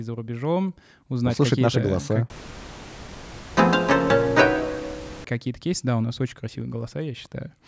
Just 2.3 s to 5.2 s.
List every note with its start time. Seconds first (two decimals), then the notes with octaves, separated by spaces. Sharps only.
3.57 F3 A3 B3 C4 G#4
3.73 C5 F5
3.88 C#3 A#3 A4 C5
4.10 A#2 C#4 A5
4.36 D#4 F#4 B4 C#5 E5 G5